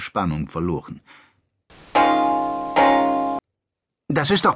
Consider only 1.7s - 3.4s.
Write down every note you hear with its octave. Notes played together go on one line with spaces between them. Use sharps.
D#3 G#3 C#4 F4
D#3 G#3 C#4 F4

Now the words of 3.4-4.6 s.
Das ist doch